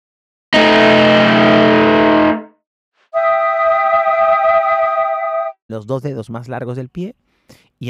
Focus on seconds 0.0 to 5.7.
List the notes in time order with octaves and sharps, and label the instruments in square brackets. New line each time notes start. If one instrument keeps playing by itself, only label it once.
[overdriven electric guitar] A3 D#4
[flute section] E5 G5 D#6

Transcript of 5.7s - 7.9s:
los dos dedos más largos del pie y